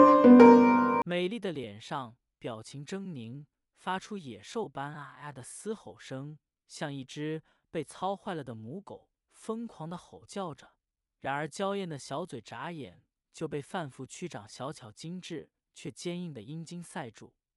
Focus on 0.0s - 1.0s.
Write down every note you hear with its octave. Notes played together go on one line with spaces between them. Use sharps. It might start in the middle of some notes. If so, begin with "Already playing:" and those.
Already playing: D4 C5
B3
A#4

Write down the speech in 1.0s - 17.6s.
美丽的脸上表情狰狞。发出野兽般啊啊的嘶吼声，像一只被操坏了的母狗，疯狂的吼叫着。然而娇艳的小嘴眨眼就被范副区长小巧精致却坚硬的阴茎塞住。